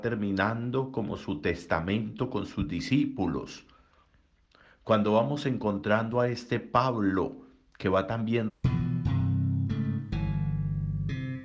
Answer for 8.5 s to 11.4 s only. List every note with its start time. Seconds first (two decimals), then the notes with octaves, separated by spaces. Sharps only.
8.64 B2 E3 F3
9.05 G2 C3 E3
9.69 G#2 C#3 A3
10.12 G1 E3
11.09 C3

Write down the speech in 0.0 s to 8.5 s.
terminando como su testamento con sus discípulos, cuando vamos encontrando a este Pablo que va también